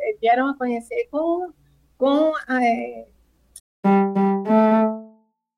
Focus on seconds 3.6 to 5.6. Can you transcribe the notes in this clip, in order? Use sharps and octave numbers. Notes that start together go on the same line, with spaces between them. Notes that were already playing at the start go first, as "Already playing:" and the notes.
G3
G3
A3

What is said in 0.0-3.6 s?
vieram a conhecer com, com é,